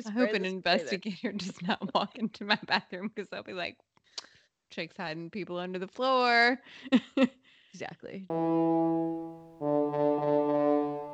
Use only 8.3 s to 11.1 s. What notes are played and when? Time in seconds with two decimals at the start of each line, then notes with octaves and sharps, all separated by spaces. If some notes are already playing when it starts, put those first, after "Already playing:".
Already playing: E3
9.61 D3
9.89 D3
10.18 D3
10.46 D3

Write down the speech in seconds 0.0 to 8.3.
I hope an investigator does not walk into my bathroom because they'll be like, chicks hiding people under the floor. Exactly.